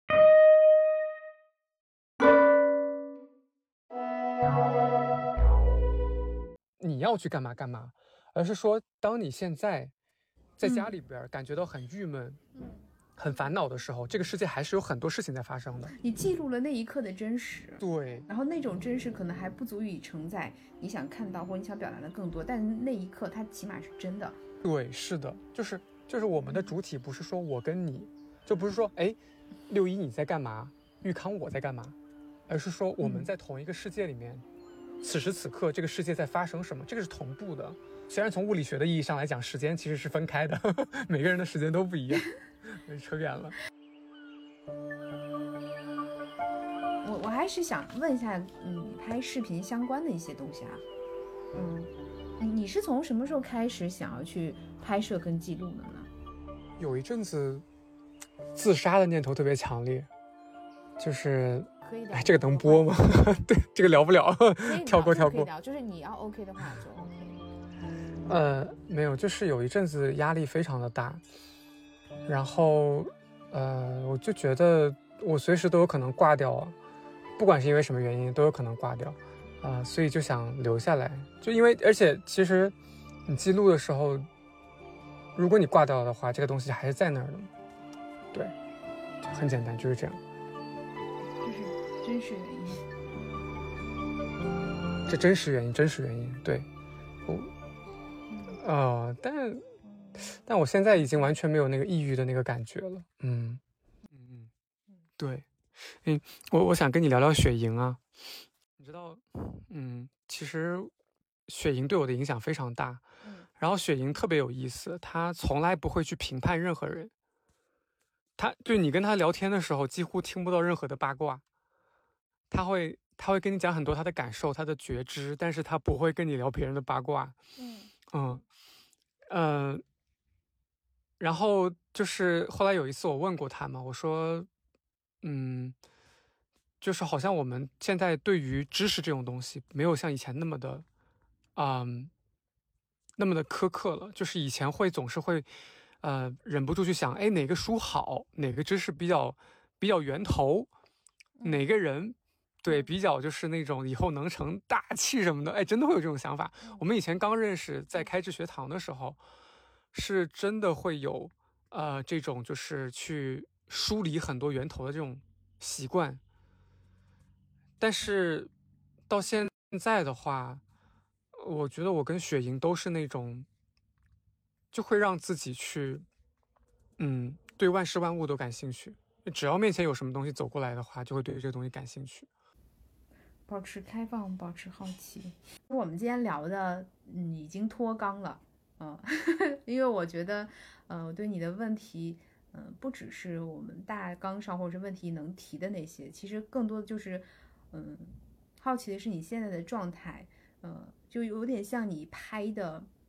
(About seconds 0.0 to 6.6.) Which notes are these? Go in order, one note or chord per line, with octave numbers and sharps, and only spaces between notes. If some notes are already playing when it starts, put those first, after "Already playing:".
D#5
C#4 B4 D5
B3 E5
C#3
A#1 B4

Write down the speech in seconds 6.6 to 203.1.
你要去干嘛干嘛，而是说当你现在在家里边感觉到很郁闷。很烦恼的时候，这个世界还是有很多事情在发生的。你记录了那一刻的真实，对。然后那种真实可能还不足以承载你想看到或你想表达的更多，但那一刻它起码是真的。对，是的，就是就是我们的主体不是说我跟你，就不是说哎，六一你在干嘛，玉康我在干嘛，而是说我们在同一个世界里面，此时此刻这个世界在发生什么，这个是同步的。虽然从物理学的意义上来讲，时间其实是分开的，每个人的时间都不一样。扯远了。我我还是想问一下，嗯，拍视频相关的一些东西啊，嗯，你是从什么时候开始想要去拍摄跟记录的呢？有一阵子自杀的念头特别强烈，就是可以聊，哎，这个能播吗？对，这个聊不了，跳过跳过。就是你要 OK 的话就 OK。呃，没有，就是有一阵子压力非常的大，然后，呃，我就觉得我随时都有可能挂掉啊，不管是因为什么原因，都有可能挂掉，啊，所以就想留下来，就因为，而且其实你记录的时候，如果你挂掉的话，这个东西还是在那儿的，对，很简单，就是这样，这是真实原因，这真实原因，真实原因，对，我。啊，但，但我现在已经完全没有那个抑郁的那个感觉了。嗯，嗯嗯对，嗯，我我想跟你聊聊雪莹啊，你知道，嗯，其实雪莹对我的影响非常大。嗯，然后雪莹特别有意思，她从来不会去评判任何人，她就你跟她聊天的时候，几乎听不到任何的八卦，她会她会跟你讲很多她的感受、她的觉知，但是她不会跟你聊别人的八卦。嗯嗯。嗯，然后就是后来有一次我问过他嘛，我说，嗯，就是好像我们现在对于知识这种东西没有像以前那么的，嗯，那么的苛刻了。就是以前会总是会，呃，忍不住去想，哎，哪个书好，哪个知识比较比较源头，哪个人对比较就是那种以后能成大器什么的，哎，真的会有这种想法。我们以前刚认识，在开智学堂的时候。是真的会有，呃，这种就是去梳理很多源头的这种习惯，但是到现在的话，我觉得我跟雪莹都是那种，就会让自己去，嗯，对万事万物都感兴趣，只要面前有什么东西走过来的话，就会对这个东西感兴趣，保持开放，保持好奇。我们今天聊的，已经脱纲了。嗯，因为我觉得，呃，我对你的问题，嗯，不只是我们大纲上或者是问题能提的那些，其实更多的就是，嗯，好奇的是你现在的状态，呃，就有点像你拍的